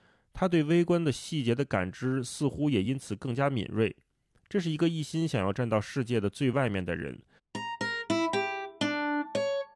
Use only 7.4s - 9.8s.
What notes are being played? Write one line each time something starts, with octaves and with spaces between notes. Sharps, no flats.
A#5
A#4
E4
G4
D4
C#5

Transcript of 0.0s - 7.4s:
他对微观的细节的感知似乎也因此更加敏锐。这是一个一心想要站到世界的最外面的人。